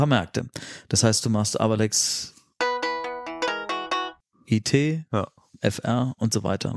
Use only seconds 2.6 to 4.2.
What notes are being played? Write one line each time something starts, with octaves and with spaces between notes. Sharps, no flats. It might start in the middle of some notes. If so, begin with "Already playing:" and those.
B3 B4
E3 B4
B3
E3
B4
G#3 A#4
E3 F#4
E3 F#4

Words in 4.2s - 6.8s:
IT, Ja. FR und so weiter.